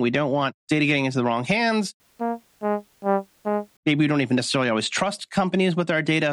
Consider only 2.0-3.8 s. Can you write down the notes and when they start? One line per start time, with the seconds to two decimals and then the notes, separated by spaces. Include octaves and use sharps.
2.20 A#3
2.63 G#3
3.04 G3
3.46 G#3